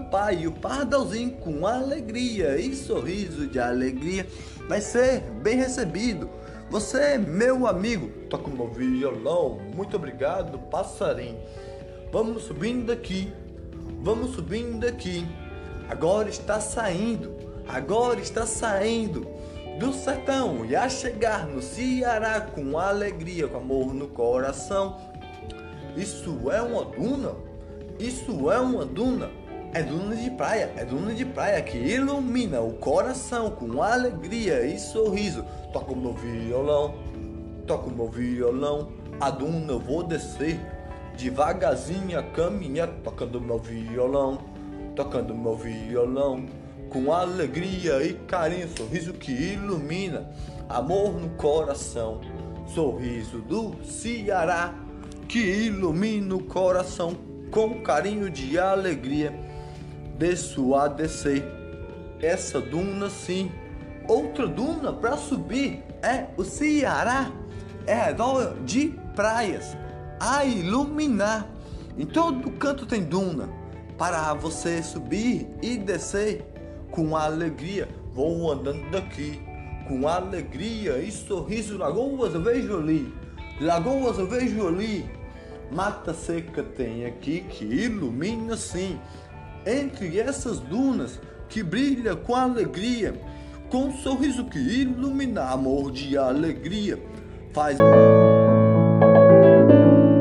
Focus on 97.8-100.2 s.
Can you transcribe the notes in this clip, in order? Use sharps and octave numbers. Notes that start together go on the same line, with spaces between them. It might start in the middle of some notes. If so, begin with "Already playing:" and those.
Already playing: A2 E3 A4 C#5
A2 D5
E3
A2
E3
A2 C#5
C#5
E3 G4
E4
A2 C#4
D4
E3 C#4